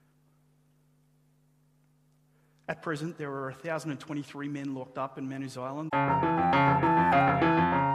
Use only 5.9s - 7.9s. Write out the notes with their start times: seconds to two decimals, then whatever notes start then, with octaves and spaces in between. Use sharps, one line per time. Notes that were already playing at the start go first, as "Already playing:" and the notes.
5.92 C#3 A5
6.07 F1 A#5
6.23 E3 A5
6.37 F2 G5
6.53 C#3 A#5
6.57 A5
6.67 F1
6.83 E3 A5 A#5
6.97 F2
7.12 C#3 F5
7.21 G5
7.27 F1 F5
7.42 E3 A5
7.57 F2
7.72 C#3 A#5